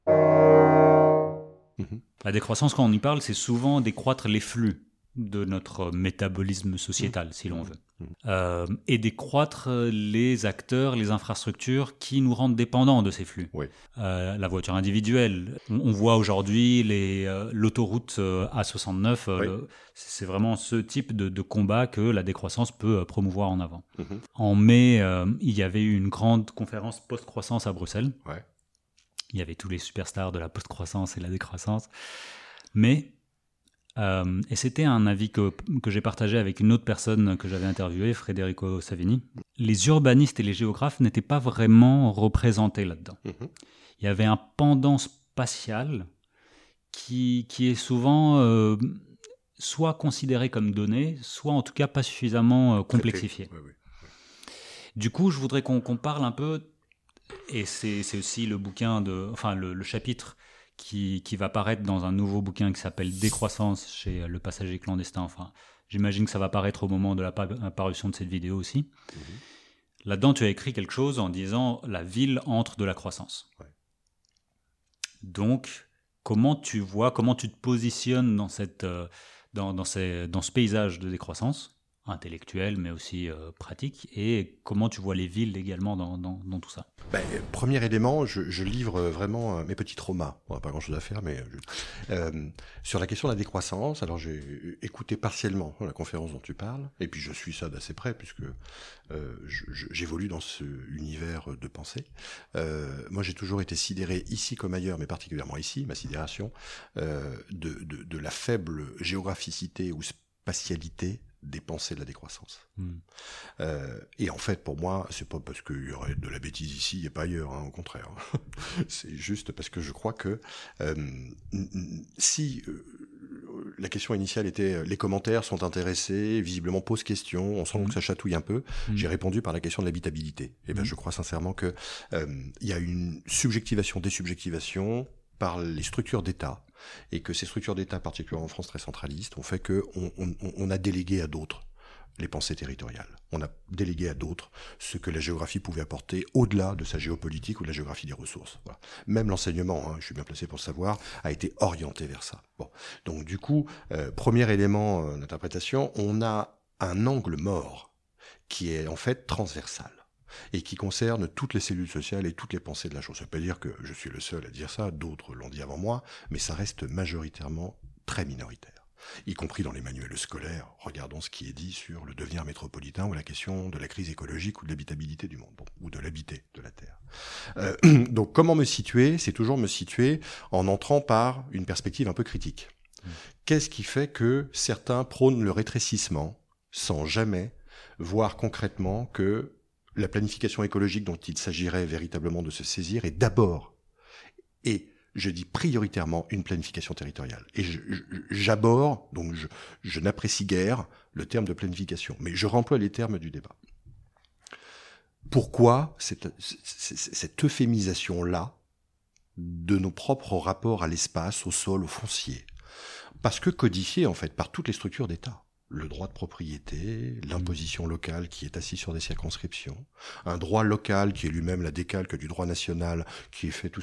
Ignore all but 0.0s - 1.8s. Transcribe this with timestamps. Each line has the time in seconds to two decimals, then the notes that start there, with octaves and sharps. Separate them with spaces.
0.08 F#2 D#3